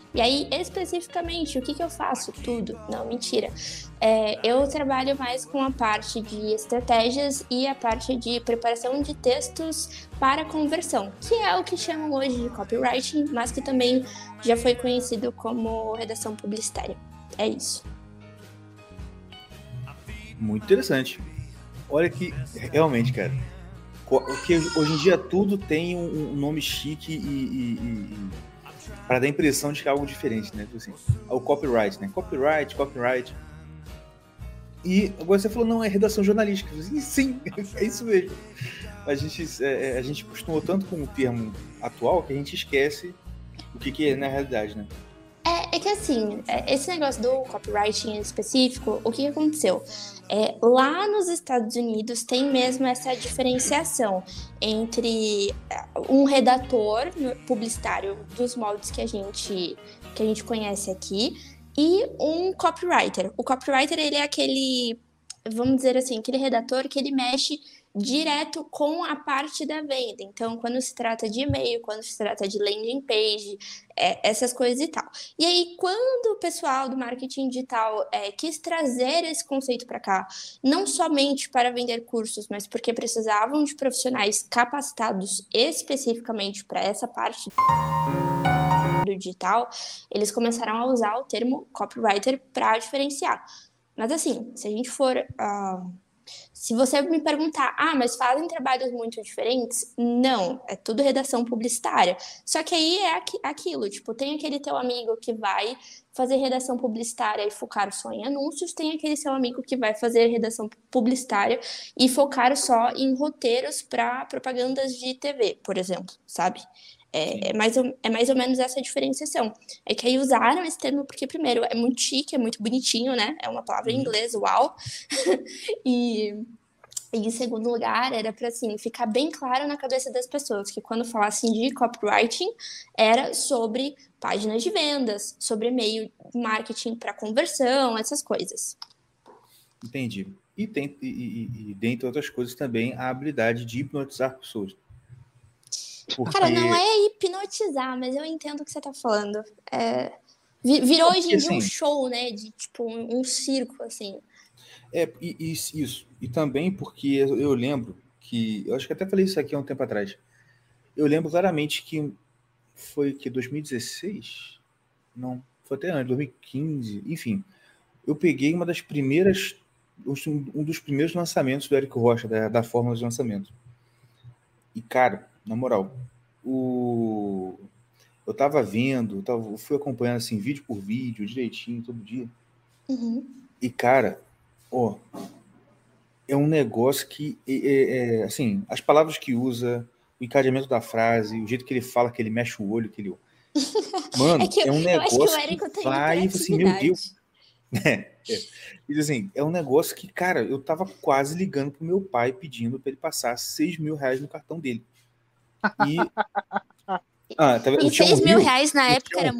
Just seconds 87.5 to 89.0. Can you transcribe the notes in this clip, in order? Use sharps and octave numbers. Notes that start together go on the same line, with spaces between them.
C6
D#2 A#5
C#3 F3
D#2 F#5
A#5
C#3 F3